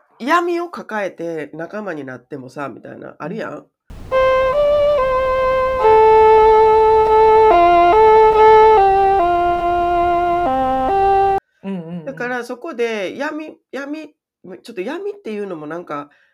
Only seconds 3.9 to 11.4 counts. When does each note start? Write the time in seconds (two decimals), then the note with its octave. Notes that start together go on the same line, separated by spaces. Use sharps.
4.13 C5
4.55 D5
4.98 C5
5.81 A4
7.09 A4
7.50 F4
7.93 A4
8.35 A4
8.77 G4
9.19 F4
9.62 F4
10.46 C4
10.89 G4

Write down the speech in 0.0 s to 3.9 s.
闇を抱えて仲間になってもさ、みたいな、あるやん。